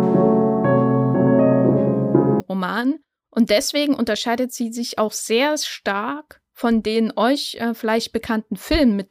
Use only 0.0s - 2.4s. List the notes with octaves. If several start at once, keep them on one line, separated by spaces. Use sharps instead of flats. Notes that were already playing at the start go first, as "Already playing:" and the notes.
Already playing: C#3 F#3 A3
C#3 F#3 A3 C#5
C3 F#3 A3 C#5
C3 F#3 A3 C#5
C#5
D#5
C#5
C#3 G#3 C5
C#3 G#3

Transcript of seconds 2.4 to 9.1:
Roman und deswegen unterscheidet sie sich auch sehr stark von den euch äh, vielleicht bekannten Filmen mit